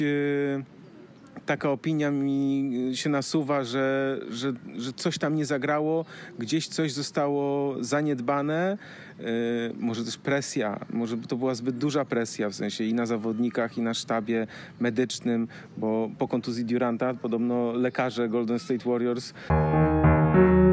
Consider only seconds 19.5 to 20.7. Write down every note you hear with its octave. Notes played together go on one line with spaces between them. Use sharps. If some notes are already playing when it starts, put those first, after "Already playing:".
Already playing: D#2 G#5
D#3
D#2
F#3